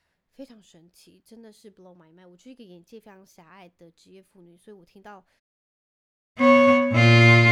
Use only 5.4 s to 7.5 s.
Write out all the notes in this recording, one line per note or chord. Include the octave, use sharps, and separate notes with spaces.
B3 C#5
A#2 F4